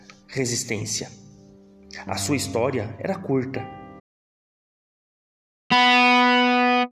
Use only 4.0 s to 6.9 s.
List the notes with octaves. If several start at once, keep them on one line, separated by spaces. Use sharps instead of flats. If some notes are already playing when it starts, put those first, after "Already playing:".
B3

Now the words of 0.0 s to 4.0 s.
resistência. A sua história era curta.